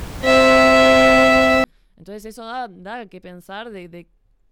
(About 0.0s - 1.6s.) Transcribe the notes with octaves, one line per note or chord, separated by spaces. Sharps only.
C4 E5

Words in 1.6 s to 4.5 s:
Entonces eso da, da que pensar de, de